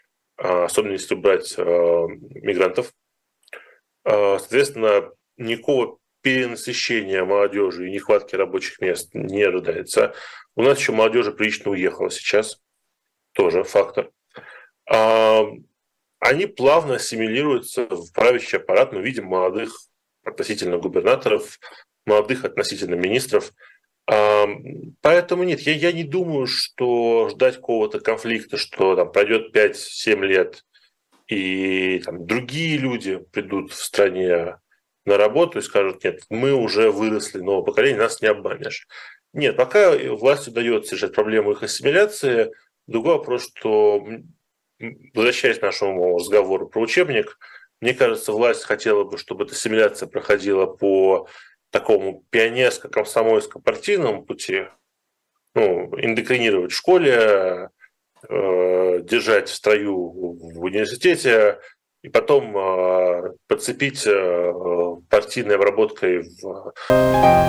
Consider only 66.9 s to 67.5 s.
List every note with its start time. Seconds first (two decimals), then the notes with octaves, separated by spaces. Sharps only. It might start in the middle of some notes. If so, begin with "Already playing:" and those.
Already playing: C3 C5 D#5
67.14 G#5
67.23 F2 D#5 G5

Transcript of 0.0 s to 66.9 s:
а, особенно если брать а, мигрантов. Соответственно, никакого перенасыщения молодежи и нехватки рабочих мест не ожидается. У нас еще молодежи прилично уехала сейчас, тоже фактор. Они плавно ассимилируются в правящий аппарат, мы видим молодых относительно губернаторов, молодых относительно министров. Поэтому нет, я, я не думаю, что ждать какого-то конфликта, что там пройдет 5-7 лет, и там, другие люди придут в стране на работу и скажут, нет, мы уже выросли, новое поколение, нас не обманешь. Нет, пока власти удается решать проблему их ассимиляции, другой вопрос, что возвращаясь к нашему разговору про учебник, мне кажется, власть хотела бы, чтобы эта ассимиляция проходила по такому пионерско-комсомольско-партийному пути, ну, индокринировать в школе, э, держать в строю в университете и потом э, подцепить э, партийной обработкой в